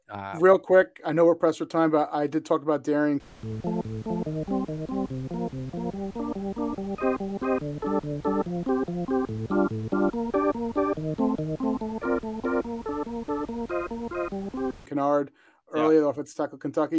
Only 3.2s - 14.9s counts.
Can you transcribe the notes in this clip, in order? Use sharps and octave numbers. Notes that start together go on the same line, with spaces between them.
A2
F3 A3
A2
F3 A3
D#3
G3 C4
D#3
G3 C4
C3
F3 A#3
C3
F3 A#3
G3
A#3 D4
G3
A#3 D4
G3
C4 G4 C5 D#5
G3
C4 G4 C5 D#5
D3
G3 D4 A4
D3
G3 D4 A4
F3
C4 G4
F3
C4 G4
A2
G3 D4 F4
A2
G3 D4 F4
A#3
D4 G4 D5
A#3
D4 G4 D5
D#3
A3 C4
D#3
A3 C4
A3
C4 F4 A#4 D5
A3
C4 F4 A#4 D5
A#3
D4 A4
A#3
D4 A4
A#3
F4 C5 D#5
A#3
F4 C5 D#5
G3
C4 G4